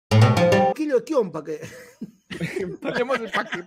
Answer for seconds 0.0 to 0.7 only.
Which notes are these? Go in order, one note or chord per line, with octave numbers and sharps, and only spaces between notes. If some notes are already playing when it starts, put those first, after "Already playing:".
A2
B2
F3
G3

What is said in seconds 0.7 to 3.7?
kilo de kion para que. para que,